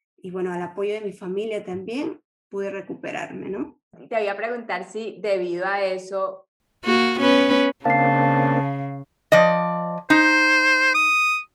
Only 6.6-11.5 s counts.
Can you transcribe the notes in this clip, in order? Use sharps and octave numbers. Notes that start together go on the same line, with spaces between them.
A#3 F#4
B3 C#4 B4
C#3 A#3 C4 D4 F5 A5 C7
F3 D5 D#5
D#4 C5
D#6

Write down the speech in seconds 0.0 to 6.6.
y bueno, al apoyo de mi familia también, pude recuperarme, ¿no? Te voy a preguntar si debido a eso